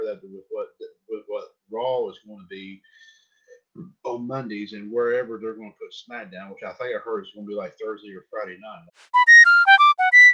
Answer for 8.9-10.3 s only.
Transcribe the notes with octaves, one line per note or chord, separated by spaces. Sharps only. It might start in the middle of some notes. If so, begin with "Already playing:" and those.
B5
A#6
F6
G5
D6
F#5
B6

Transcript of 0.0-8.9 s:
that with what with what Raw is going to be on Mondays and wherever they're going to put SmackDown, which I think I heard is going to be like Thursday or Friday night.